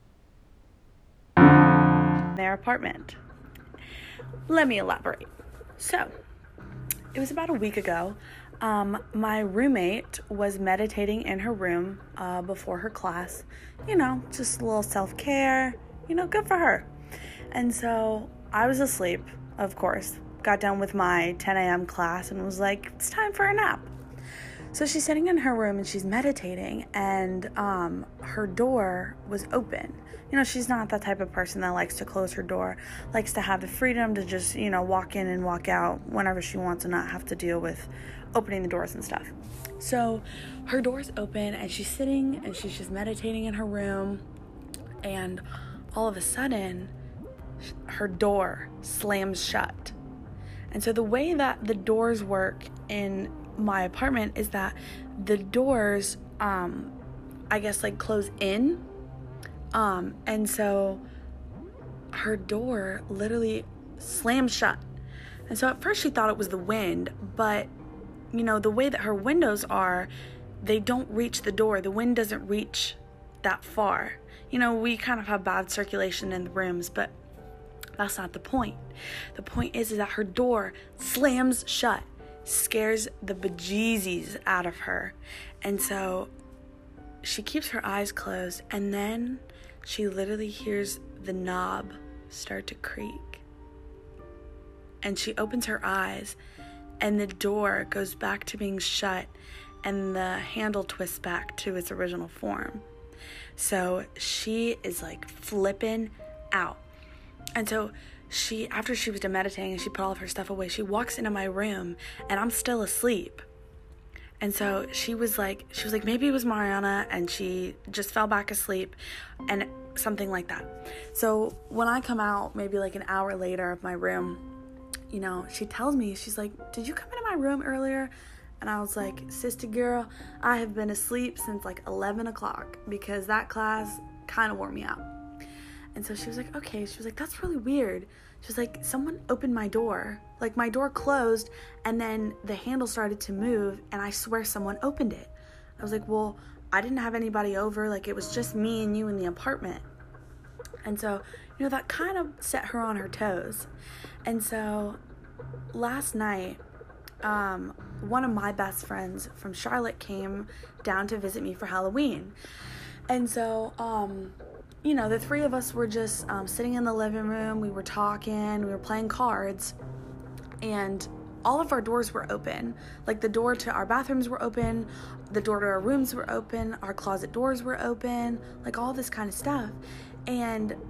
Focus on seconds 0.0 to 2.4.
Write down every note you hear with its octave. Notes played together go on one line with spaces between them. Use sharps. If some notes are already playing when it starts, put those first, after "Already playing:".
F2 D3